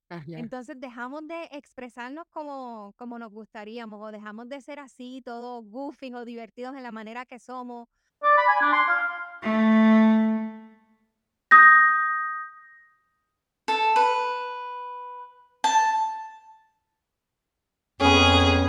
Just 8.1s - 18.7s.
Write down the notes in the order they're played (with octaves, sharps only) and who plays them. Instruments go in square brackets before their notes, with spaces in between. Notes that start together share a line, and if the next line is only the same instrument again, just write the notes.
[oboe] D5
B5
G#5
D4
C6
F5
[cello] A3
[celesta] D#6 G6 A#6
[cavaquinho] A4
B4
A5
[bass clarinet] F2 [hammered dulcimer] B3 C#4 [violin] G#4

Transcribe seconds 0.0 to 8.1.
Entonces dejamos de expresarnos como, como nos gustaríamos o dejamos de ser así, todos goofy o divertidos en la manera que somos